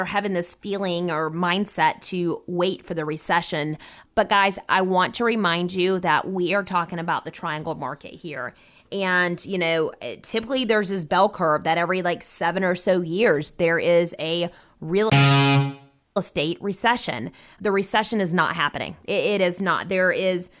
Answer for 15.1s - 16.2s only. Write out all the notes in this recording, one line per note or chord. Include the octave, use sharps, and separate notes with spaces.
C#3